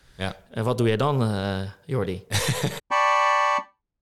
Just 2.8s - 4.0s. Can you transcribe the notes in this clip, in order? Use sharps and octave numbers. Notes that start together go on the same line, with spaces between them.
D5 G5 A5 B5 C#6